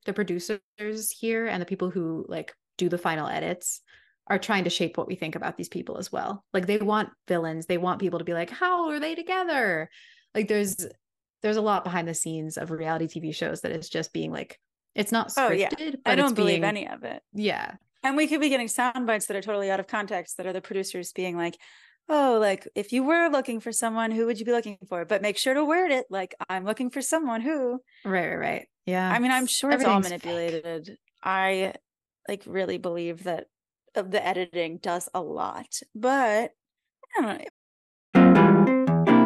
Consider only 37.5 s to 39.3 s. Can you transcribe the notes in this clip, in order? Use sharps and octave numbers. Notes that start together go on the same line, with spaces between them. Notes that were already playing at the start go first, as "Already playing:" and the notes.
F#3 A#3 C4 D#4 F4
E3 G3 G#3 F4 B4
C4
E2
C3 A#3 D4 E4 G4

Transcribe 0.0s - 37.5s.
The producers here and the people who like do the final edits are trying to shape what we think about these people as well. Like they want villains. They want people to be like, "How are they together?" Like there's there's a lot behind the scenes of reality TV shows that is just being like it's not scripted. Oh, yeah. but I don't believe being- any of it. Yeah. And we could be getting sound bites that are totally out of context that are the producers being like, oh, like if you were looking for someone, who would you be looking for? But make sure to word it like, I'm looking for someone who. Right, right, right. Yeah. I mean, I'm sure it's all Everything's fake. manipulated. I like really believe that the editing does a lot, but I don't know.